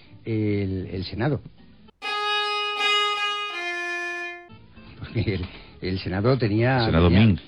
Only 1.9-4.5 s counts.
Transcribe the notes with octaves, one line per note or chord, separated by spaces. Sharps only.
G#4
G#4
G#4
F4